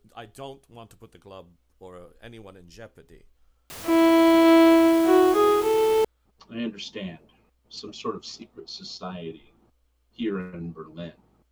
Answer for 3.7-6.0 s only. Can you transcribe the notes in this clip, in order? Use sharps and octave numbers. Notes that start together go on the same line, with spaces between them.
E4
F#4
G#4
A4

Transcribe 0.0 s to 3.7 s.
I don't want to put the club or anyone in jeopardy.